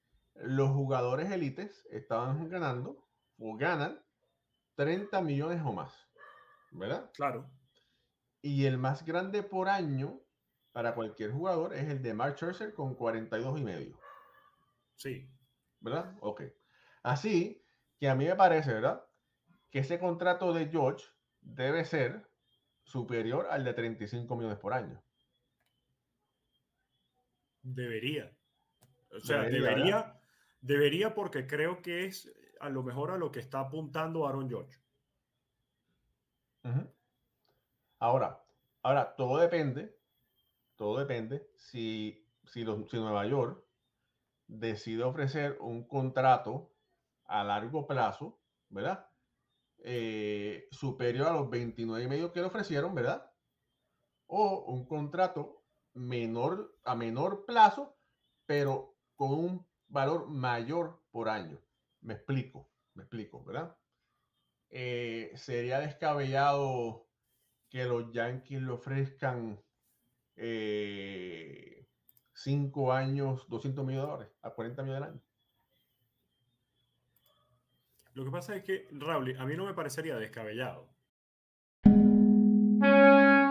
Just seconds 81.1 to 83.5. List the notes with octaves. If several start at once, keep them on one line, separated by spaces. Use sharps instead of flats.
G3 G#3 B3
C#4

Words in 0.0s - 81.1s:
los jugadores élites estaban ganando o ganan 30 millones o más, ¿verdad? Claro. Y el más grande por año para cualquier jugador es el de Mark Scherzer con 42 y medio. Sí. ¿Verdad? Ok. Así que a mí me parece, ¿verdad? Que ese contrato de George debe ser superior al de 35 millones por año. Debería. O sea, debería, debería, porque creo que es a lo mejor a lo que está apuntando Aaron George. Ahora, ahora todo depende, todo depende si, si, si Nueva York decide ofrecer un contrato a largo plazo, ¿verdad? Eh, superior a los 29 y medio que le ofrecieron, ¿verdad? O un contrato menor a menor plazo, pero con un valor mayor por año. Me explico, me explico, ¿verdad? Eh, sería descabellado que los Yankees le ofrezcan 5 eh, años, 200 millones de dólares, a 40 millones al año. Lo que pasa es que, Raúl, a mí no me parecería descabellado.